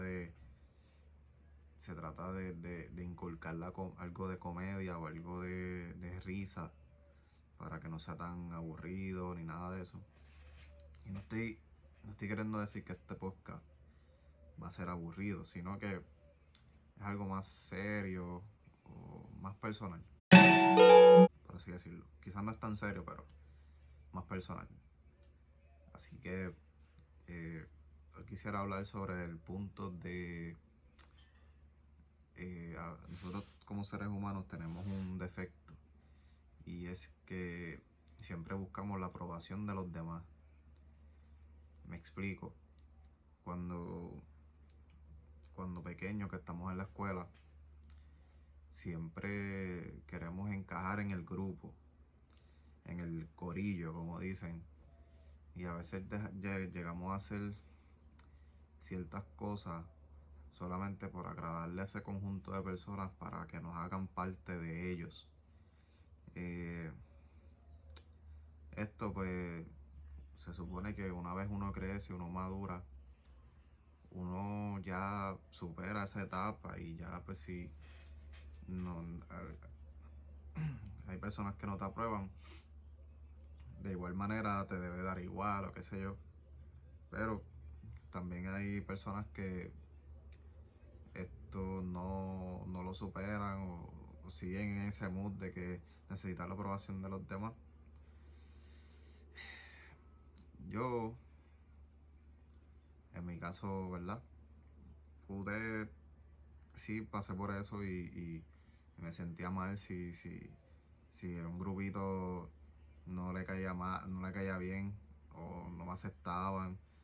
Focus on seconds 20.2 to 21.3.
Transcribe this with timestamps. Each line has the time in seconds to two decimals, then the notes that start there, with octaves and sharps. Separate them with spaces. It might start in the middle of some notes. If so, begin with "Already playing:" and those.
20.33 F#3 E4 A5
20.77 A4 B4
20.89 G#5